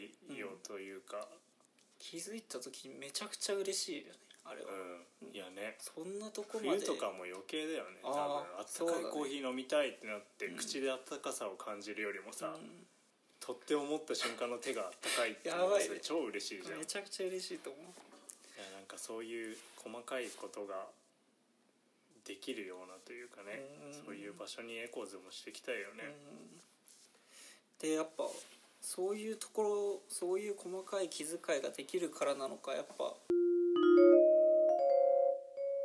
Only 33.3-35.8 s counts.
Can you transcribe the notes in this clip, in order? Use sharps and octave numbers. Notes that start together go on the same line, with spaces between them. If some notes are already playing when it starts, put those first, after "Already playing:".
Already playing: F4
D#4
F4
C#5
D#5
F5
C#5
C5
C#5